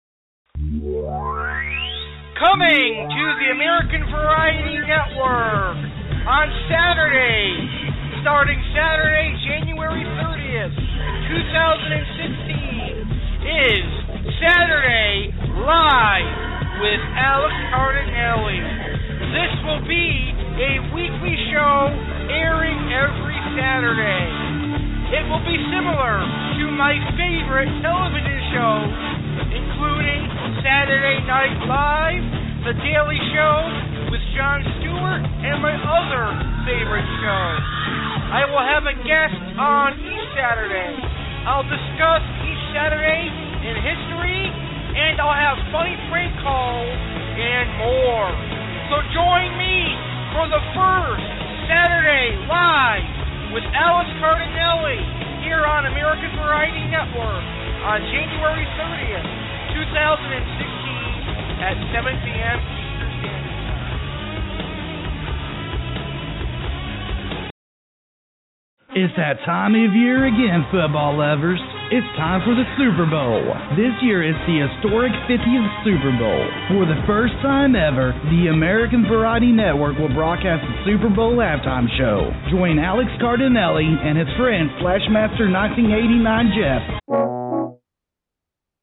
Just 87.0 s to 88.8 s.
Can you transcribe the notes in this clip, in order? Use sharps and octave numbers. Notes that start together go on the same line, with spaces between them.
B2 A#3 C#4
C#4 E4